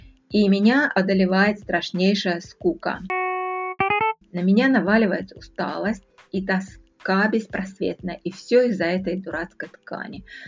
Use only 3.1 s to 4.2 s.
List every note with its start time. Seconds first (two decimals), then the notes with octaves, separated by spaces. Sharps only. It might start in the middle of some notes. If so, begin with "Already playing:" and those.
Already playing: F#4
3.80 G4
3.90 G#4
4.01 A4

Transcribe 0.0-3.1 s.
И меня одолевает страшнейшая скука.